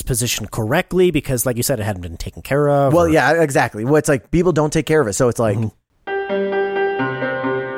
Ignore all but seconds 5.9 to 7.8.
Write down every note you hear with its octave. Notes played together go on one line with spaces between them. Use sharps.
G4
G3
G4
G4
C3
C4
C3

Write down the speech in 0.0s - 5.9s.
positioned correctly because, like you said, it hadn't been taken care of. Well, or- yeah, exactly. Well, it's like people don't take care of it, so it's like, Mm-hmm.